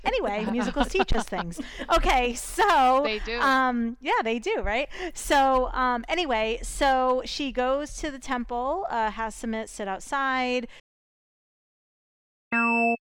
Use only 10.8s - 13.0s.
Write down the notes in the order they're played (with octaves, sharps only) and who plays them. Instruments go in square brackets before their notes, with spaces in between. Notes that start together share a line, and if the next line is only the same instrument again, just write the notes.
[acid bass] A#3 [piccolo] E7